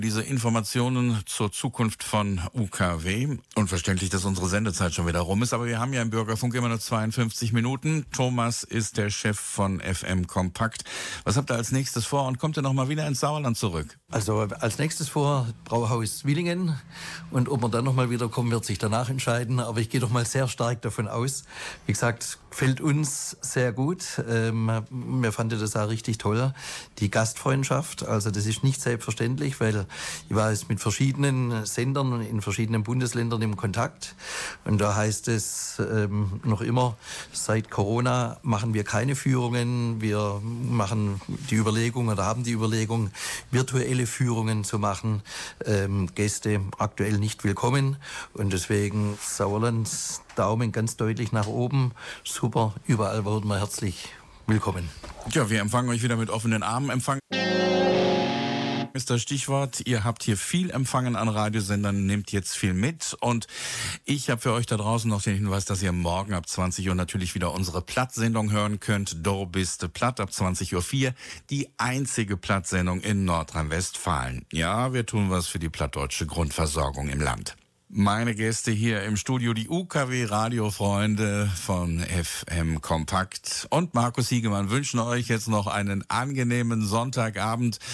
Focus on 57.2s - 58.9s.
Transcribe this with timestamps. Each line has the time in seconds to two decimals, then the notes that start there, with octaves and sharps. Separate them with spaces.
57.33 G#2 F#3 C4
57.92 A#2 C#3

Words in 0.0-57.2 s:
diese Informationen zur Zukunft von UKW. Unverständlich, dass unsere Sendezeit schon wieder rum ist, aber wir haben ja im Bürgerfunk immer nur 52 Minuten. Thomas ist der Chef von FM Kompakt. Was habt ihr als nächstes vor und kommt ihr noch mal wieder ins Sauerland zurück? Also als nächstes vor Brauhaus Willingen und ob wir dann nochmal wiederkommen, wird sich danach entscheiden. Aber ich gehe doch mal sehr stark davon aus. Wie gesagt, gefällt uns sehr gut. Ähm, wir fanden das auch richtig toll. Die Gastfreundschaft, also das ist nicht selbstverständlich, weil ich war jetzt mit verschiedenen Sendern in verschiedenen Bundesländern im Kontakt. Und da heißt es ähm, noch immer, seit Corona machen wir keine Führungen. Wir machen die Überlegung oder haben die Überlegung, virtuelle Führungen zu machen. Ähm, Gäste aktuell nicht willkommen. Und deswegen Sauerland Daumen ganz deutlich nach oben. Super, überall wurden wir herzlich willkommen. Ja, wir empfangen euch wieder mit offenen Armen. Empfang